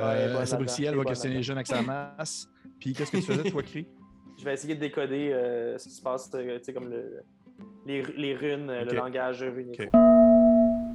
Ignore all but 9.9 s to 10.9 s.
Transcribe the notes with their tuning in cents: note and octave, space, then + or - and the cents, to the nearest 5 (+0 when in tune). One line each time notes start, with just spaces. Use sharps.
A#3 +35 E5 +0